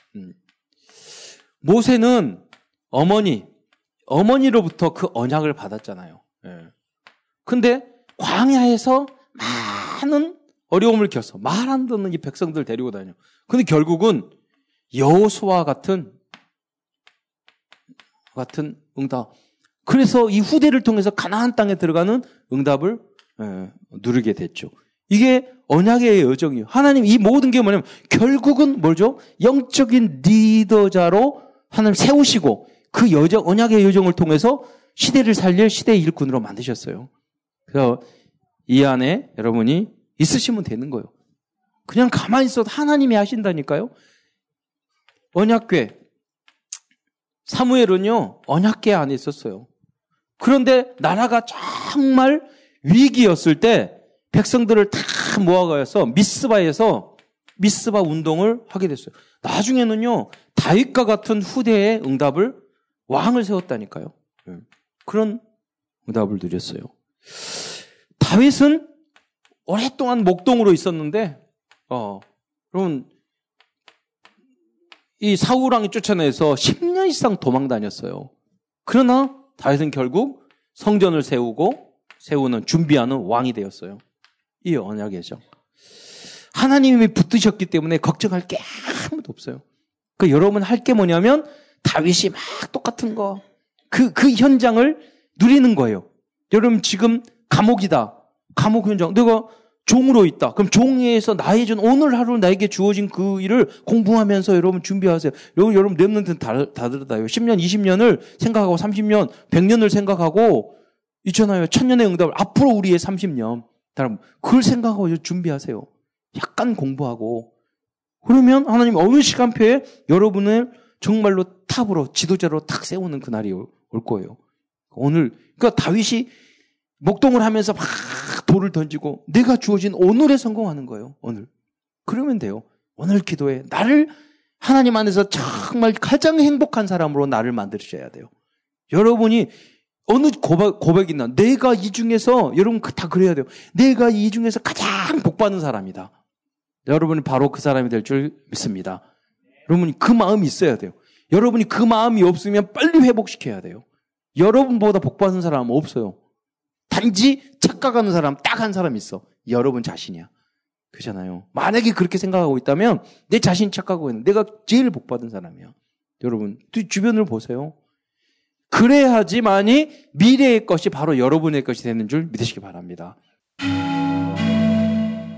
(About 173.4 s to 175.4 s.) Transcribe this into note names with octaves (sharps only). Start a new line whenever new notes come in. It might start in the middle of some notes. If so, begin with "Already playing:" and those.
G2 E3 C#4
A3